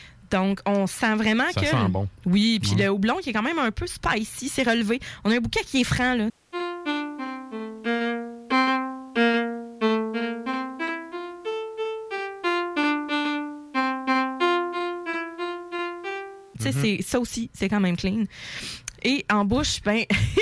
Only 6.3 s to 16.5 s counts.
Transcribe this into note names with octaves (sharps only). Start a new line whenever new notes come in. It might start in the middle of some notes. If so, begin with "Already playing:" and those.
F4
D4
C4
A3
A#3
C4
A#3
A3
A#3
C4
E4
F4
A4
A4
G4
F4
D4
D4
C4
C4
F4
F4
E4
F4
F4
G4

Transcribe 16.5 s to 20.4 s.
Tu sais, Mhm. c'est ça aussi, c'est quand même clean. Et en bouche, ben...